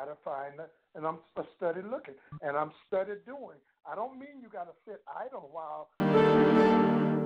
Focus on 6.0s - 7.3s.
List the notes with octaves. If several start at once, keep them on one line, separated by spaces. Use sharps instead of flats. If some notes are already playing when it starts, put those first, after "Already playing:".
Already playing: D#3 G3 A#3 D4
A4
A4